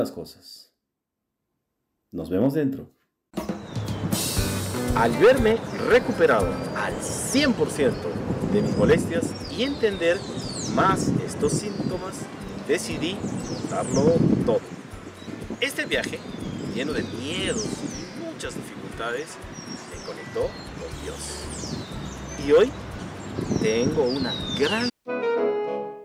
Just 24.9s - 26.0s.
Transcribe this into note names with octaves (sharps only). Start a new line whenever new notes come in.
C#3 G#3 B3 E4 B4
A#4
C#3 G#3 B3 E4 G#4
C#3 E3 G#3